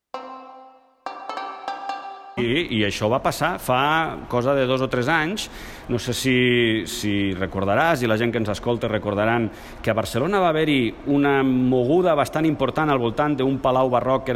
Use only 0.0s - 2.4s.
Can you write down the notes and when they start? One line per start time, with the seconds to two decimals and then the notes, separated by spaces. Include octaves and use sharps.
0.14 C4
1.06 G4
1.29 A4
1.37 G4
1.68 G4
1.89 G4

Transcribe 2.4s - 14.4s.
Sí, i això va passar fa cosa de dos o tres anys. No sé si, si recordaràs, i la gent que ens escolta recordaran, que a Barcelona va haver-hi una moguda bastant important al voltant d'un palau barroc que